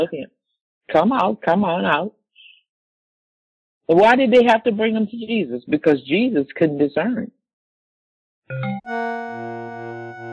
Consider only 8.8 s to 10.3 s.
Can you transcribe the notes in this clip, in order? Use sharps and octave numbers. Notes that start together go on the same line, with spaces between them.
A#3 F#5
A#2
A#2
A#2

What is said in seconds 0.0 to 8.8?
of him. Come out, come on out. Why did they have to bring him to Jesus? Because Jesus couldn't discern.